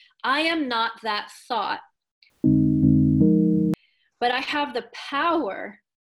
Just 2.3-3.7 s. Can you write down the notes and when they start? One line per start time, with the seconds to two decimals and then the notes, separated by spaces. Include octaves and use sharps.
2.44 F2 D3 G#3 C4 D#4
2.82 F2 D3 G#3 C4 D#4
3.20 F3 G#3 D#4 A#4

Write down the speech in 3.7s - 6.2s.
but i have the power